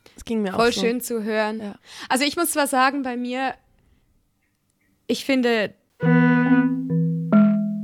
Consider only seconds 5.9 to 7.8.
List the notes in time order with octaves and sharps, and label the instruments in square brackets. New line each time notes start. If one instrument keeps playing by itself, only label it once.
[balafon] E3 [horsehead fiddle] B3
[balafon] C4
E3
G#3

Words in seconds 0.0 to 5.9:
das ging mir Voll auch so. schön zu hören. Ja. Also ich muss zwar sagen, bei mir, ich finde